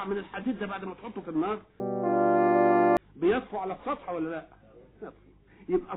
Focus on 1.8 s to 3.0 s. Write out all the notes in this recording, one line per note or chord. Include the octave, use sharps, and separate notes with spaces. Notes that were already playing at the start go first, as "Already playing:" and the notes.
Already playing: B2 G3
D4 F4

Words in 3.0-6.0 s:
بيطفو على السطح ولا لا؟ يبقى